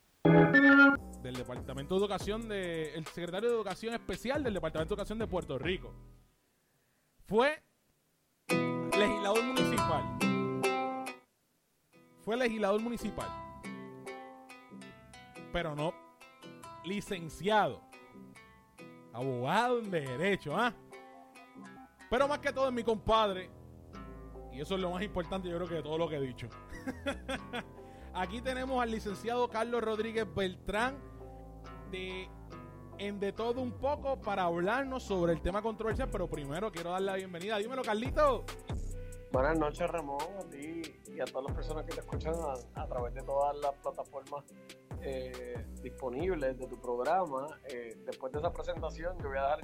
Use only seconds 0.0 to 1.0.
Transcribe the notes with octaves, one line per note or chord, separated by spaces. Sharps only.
E3 D4 G#4
C#4 A6
F6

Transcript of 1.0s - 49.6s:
del Departamento de Educación de el secretario de Educación especial del Departamento de Educación de Puerto Rico. Fue legislador municipal. Fue legislador municipal. Pero no licenciado. Abogado en derecho, ¿ah? Pero más que todo es mi compadre. Y eso es lo más importante, yo creo que de todo lo que he dicho. Aquí tenemos al licenciado Carlos Rodríguez Beltrán de en de todo un poco para hablarnos sobre el tema controversial, pero primero quiero dar la bienvenida. Dímelo, Carlito. Buenas noches, Ramón, a ti y a todas las personas que te escuchan a, a través de todas las plataformas eh, disponibles de tu programa. Eh, después de esa presentación, yo voy a dejar